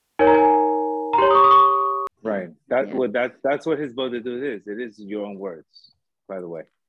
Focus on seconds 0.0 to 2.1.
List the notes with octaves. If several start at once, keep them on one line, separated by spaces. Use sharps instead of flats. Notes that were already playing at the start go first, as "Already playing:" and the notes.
D#4 A#4 C#5 G#5
A#5
G#5
A#5
G4 C#5 C6
D#6
C#6
D#6
C#6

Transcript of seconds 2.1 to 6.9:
Right. That's Yeah. what that's that's what hisbodedut is. It is your own words, by the way.